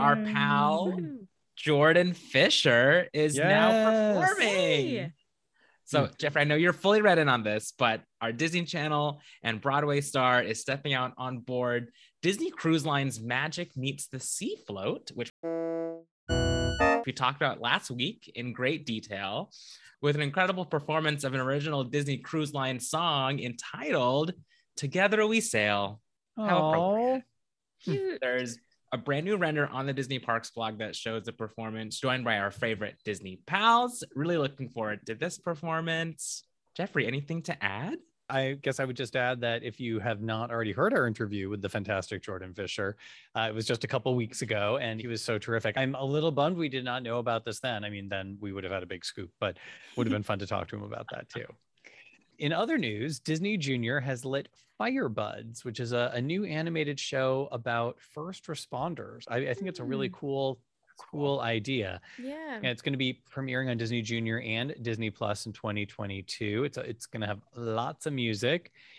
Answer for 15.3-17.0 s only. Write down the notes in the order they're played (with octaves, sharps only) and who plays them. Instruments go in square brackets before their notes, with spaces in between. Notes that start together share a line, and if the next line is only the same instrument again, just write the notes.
[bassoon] E3
[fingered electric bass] F1 C2 F#2 [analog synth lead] B2 [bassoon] E3 [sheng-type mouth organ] F#6
[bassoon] A#3 [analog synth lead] C#4 [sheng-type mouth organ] D#5 A5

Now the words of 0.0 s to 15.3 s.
our pal Jordan Fisher is now performing. Hey. So, hmm. Jeffrey, I know you're fully read in on this, but our Disney Channel and Broadway star is stepping out on board Disney Cruise Line's Magic Meets the Sea float, which